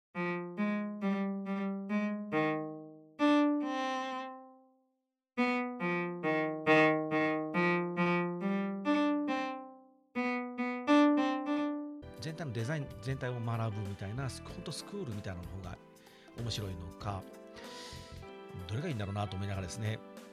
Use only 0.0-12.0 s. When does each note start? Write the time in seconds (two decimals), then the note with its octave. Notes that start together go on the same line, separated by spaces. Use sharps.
0.15 F3
0.58 G#3
1.02 G3
1.46 G3
1.89 G#3
2.32 D#3
3.19 D4
3.63 C4
5.37 B3
5.80 F3
6.23 D#3
6.67 D#3
7.11 D#3
7.54 F3
7.97 F3
8.41 G3
8.85 D4
9.28 C4
10.15 B3
10.58 B3
10.88 D4
11.17 C4
11.46 D4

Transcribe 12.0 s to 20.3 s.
全体のデザイン全体を学ぶみたいな本当スクールみたいなの方が面白いのかどれがいいんだろうなと思いながらですね